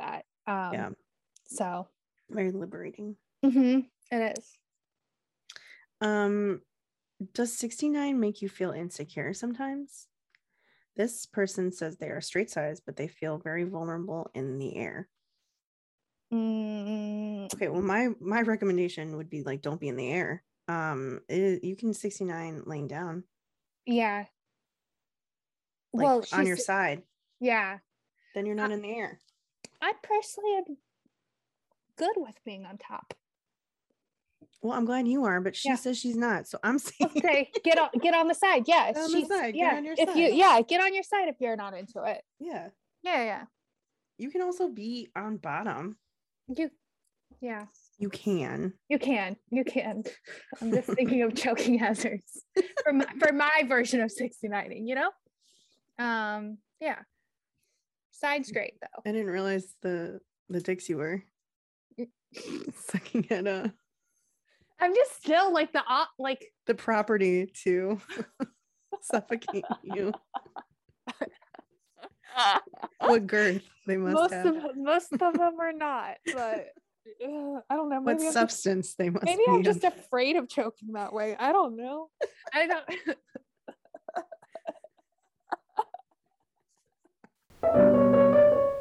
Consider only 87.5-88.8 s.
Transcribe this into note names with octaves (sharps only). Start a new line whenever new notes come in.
E5
B2 G3 D5
C#5
C#5
D5
C#5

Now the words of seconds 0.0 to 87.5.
that. Um yeah, so very liberating. mhm, it is. Um, does 69 make you feel insecure sometimes? This person says they are straight size, but they feel very vulnerable in the air. Mm, Okay, well, my my recommendation would be like don't be in the air. Um, it, you can 69 laying down, yeah. like well, on your side. yeah. Then you're not in the air. I personally am good with being on top. Well, I'm glad you are, but she Yeah. says she's not. So I'm saying Okay, get on get on the side. Yeah, Get on the she's- side, get Yeah, on your if you yeah, get on your side if you're not into it. yeah. Yeah, yeah. You can also be on bottom. You yeah, You can. you can. You can. I'm just thinking of choking hazards for my for my version of 69ing, you know? Um, yeah. Side's great though. I didn't realize the the dicks you were sucking at uh I'm just still like the op like the property to suffocate you. What girth they must most have. of most of them are not, but uh, I don't know. what I'm just, substance they must maybe be I'm on. just afraid of choking that way. I don't know. I don't.